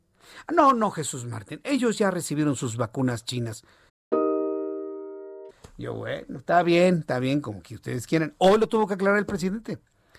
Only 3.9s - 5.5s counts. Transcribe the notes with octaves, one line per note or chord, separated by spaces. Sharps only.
D#4 G4 A#4 D#6